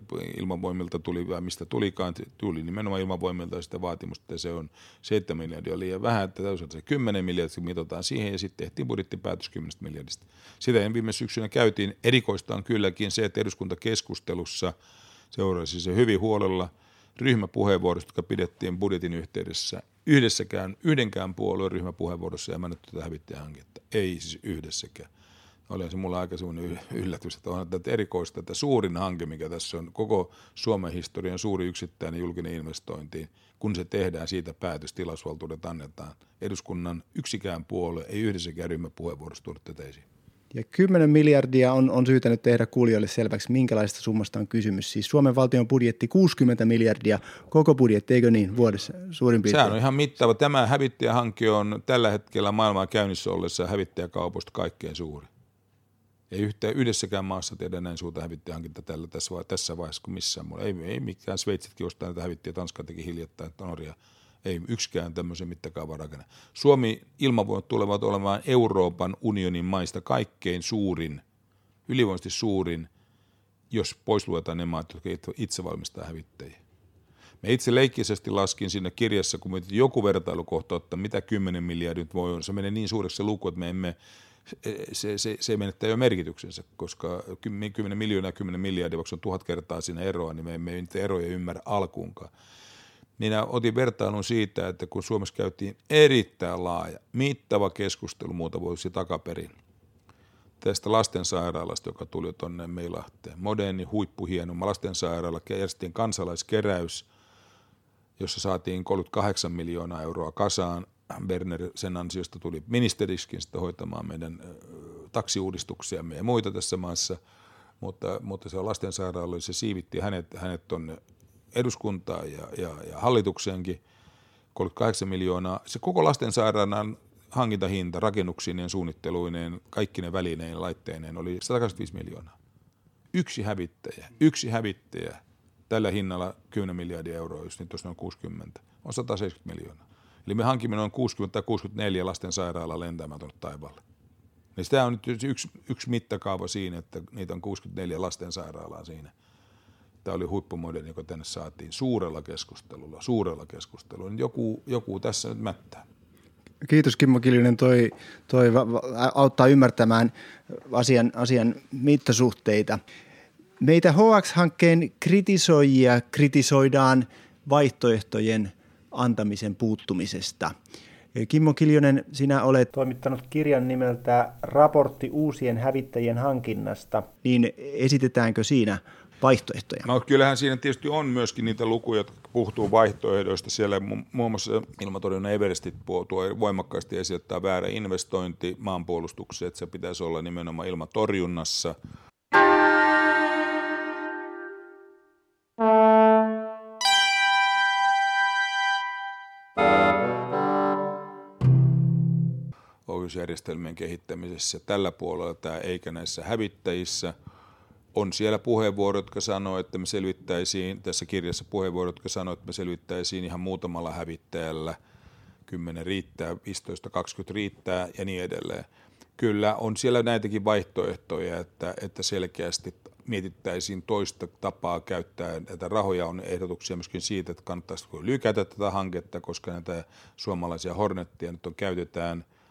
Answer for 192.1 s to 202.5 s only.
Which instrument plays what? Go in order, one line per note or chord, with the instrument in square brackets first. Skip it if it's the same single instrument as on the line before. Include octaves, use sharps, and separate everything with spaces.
[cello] D#4 [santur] F4 G4 A5
[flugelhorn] A3
[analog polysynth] G5 B5
[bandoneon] E2 G2 G3 A4 F5 D#6
B2
D3 G3
[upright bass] C3 E3